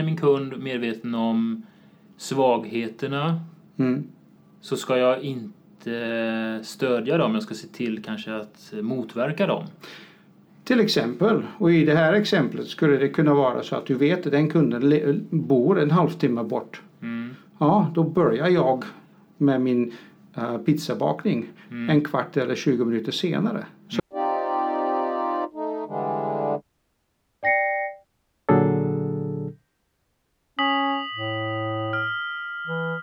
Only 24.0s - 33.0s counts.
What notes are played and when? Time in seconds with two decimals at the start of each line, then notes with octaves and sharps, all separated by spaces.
24.13 C4 D#4 F4 G4 D5
25.53 A3 D#4
25.87 D3 E3 G3 G#3 D4
27.43 D5 G5 A#6 C7 C#7
28.49 A#2 D3 F#3 D4 G#4 A4
30.59 C#4 D#6 B6 F#7
31.14 A2
31.93 F6
32.67 E3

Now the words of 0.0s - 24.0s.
min kund medveten om svagheterna mm. så ska jag inte stödja dem. Jag ska se till kanske att motverka dem. Till exempel, och i det här exemplet skulle det kunna vara så att du vet att den kunden bor en halvtimme bort. Mm. Ja, då börjar jag med min uh, pizzabakning mm. en kvart eller 20 minuter senare. Så